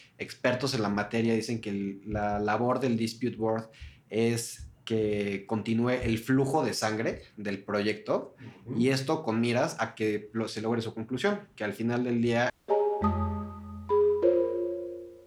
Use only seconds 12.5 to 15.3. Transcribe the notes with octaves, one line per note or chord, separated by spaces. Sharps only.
G4 G#4 C#5 D#5 G#5 A#5
F2 G#3 A5 D#6
G#4 B5
F4 A#4 C5 C#5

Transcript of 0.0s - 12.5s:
expertos en la materia dicen que la labor del dispute board es que continúe el flujo de sangre del proyecto y esto con miras a que se logre su conclusión, que al final del día